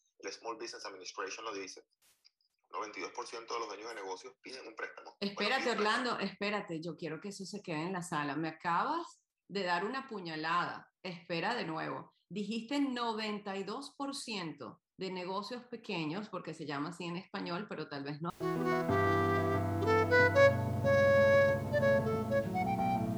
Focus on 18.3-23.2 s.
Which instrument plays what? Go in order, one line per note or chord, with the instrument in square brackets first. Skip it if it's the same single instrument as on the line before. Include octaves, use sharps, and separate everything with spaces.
[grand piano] E3 [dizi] F#4
[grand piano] B3 [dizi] G4
[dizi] F#4
[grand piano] E4
[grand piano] G2 [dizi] G4
[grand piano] E3
B3
E4
G2
E3
[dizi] G4
[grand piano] B3 [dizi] A4
[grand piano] E4
[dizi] B4
[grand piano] G2
[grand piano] B2 [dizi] C#5
[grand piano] A3
C#2
[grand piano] C#2 [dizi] C#5
[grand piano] B2
A3
C#2
C#2
B2
[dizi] D5
[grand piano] A3 [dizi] C#5
[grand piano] C#2
[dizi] A4
[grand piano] C#2
[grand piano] A2 [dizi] C#5
[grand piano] F#3
[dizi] F#5
[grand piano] B1 [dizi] G5
[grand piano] B1 [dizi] G5
[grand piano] A2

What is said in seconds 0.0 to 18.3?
el, Small Business Administration lo dice, el 92% de los dueños de negocios piden un préstamo. Espérate, Orlando, espérate, yo quiero que eso se quede en la sala. Me acabas de dar una puñalada. Espera de nuevo. Dijiste 92% de negocios pequeños, porque se llama así en español, pero tal vez no